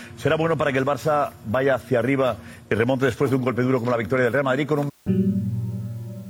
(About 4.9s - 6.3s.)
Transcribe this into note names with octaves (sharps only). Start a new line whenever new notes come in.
G2 A#2 F#3 G3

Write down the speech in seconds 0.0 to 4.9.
Será bueno para que el Barça vaya hacia arriba y remonte después de un golpe duro como la victoria del Real Madrid con un